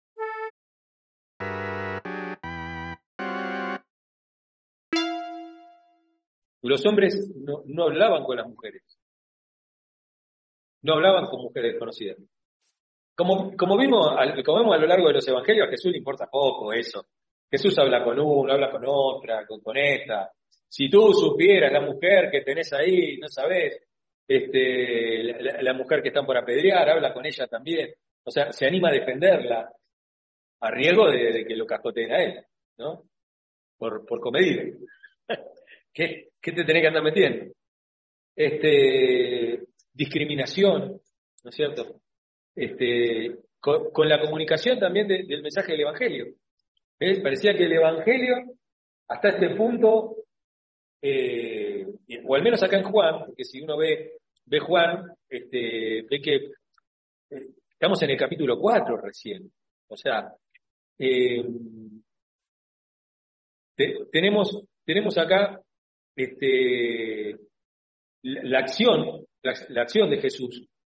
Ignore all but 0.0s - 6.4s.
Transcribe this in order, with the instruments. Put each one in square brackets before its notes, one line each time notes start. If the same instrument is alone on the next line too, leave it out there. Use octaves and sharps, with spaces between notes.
[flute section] A4
[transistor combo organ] G2 F#4 G#4 A#4 B4 E5
F#3 D4 G4 G#4
E2 G5 B5
G3 C4 F4 F#4 C#5 F#5
[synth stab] E4 F5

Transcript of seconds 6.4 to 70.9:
Los hombres no, no hablaban con las mujeres, no hablaban con mujeres conocidas. Como, como, vimos, como vemos a lo largo de los evangelios, a Jesús le importa poco eso. Jesús habla con uno, habla con otra, con, con esta, si tú supieras la mujer que tenés ahí, no sabés, este, la, mujer que están por apedrear, habla con ella también. O sea, se anima a defenderla a riesgo de, que lo cascoteen a él, ¿no? Por, por. ¿Qué, ¿Qué te tenés que andar metiendo? Este, discriminación, ¿no es cierto? este, con, la comunicación también del mensaje del Evangelio. Parecía que el Evangelio, hasta este punto, eh, o al menos acá en Juan, porque si uno ve, ve Juan, este, ve que eh, estamos en el capítulo 4 recién. O sea, eh, tenemos, tenemos acá este, la, acción, la, acción de Jesús